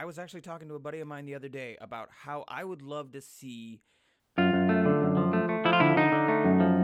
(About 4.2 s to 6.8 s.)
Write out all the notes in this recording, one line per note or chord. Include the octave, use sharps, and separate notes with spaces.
F#2 F4
F#2
A3
D3
F#2
F3
A3
A3
F3 E4
F4
D3 E4
D3 D#4
D3
A3
F#2
F3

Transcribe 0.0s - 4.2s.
I was actually talking to a buddy of mine the other day about how I would love to see, uh,